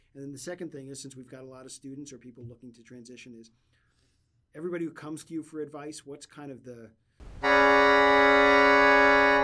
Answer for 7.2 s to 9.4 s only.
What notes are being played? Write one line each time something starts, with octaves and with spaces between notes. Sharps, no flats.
C#4 G#4 D5 F#5 A#5 B5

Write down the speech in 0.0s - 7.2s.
And then the second thing is since we've got a lot of students or people looking to transition is everybody who comes to you for advice, what's kind of the